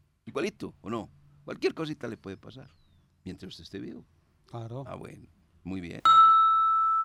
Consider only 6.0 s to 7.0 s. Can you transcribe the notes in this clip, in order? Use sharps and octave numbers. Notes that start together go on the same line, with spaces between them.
E6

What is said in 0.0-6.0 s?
Igualito, ¿o no? Cualquier cosita le puede pasar. Mientras usted esté vivo. Claro. Ah, bueno. Muy bien.